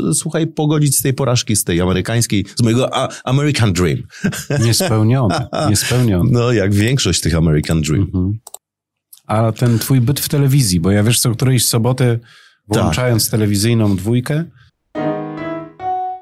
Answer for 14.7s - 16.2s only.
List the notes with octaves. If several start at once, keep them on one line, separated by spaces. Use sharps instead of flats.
D#3 G#3 B3 D#4
E4
F#4